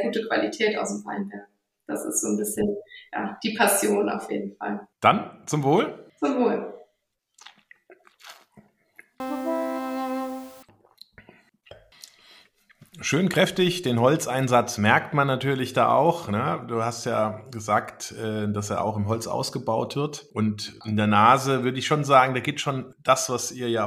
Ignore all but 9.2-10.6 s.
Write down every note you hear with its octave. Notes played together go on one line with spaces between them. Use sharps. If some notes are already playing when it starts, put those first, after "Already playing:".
Already playing: C4
D4
E4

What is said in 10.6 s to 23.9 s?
Schön kräftig, den Holzeinsatz merkt man natürlich da auch. Ne? Du hast ja gesagt, äh, dass er auch im Holz ausgebaut wird. Und in der Nase würde ich schon sagen, da geht schon das, was ihr ja